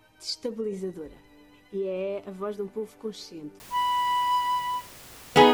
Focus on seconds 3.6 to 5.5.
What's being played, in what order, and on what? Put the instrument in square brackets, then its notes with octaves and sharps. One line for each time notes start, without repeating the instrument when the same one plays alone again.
[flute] B5
[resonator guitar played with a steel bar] B3 D#4 G#4 [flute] B4